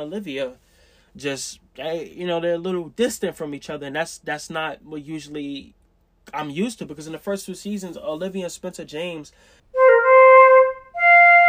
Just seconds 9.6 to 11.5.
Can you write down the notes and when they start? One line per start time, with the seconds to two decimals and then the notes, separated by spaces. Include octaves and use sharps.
9.75 C5
9.89 A#4
10.02 C5
10.96 F5